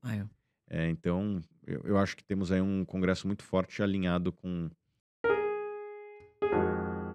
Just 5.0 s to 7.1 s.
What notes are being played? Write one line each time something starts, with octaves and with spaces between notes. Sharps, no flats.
A#4
G#4
G#4
F2 D#3 G#3 F#4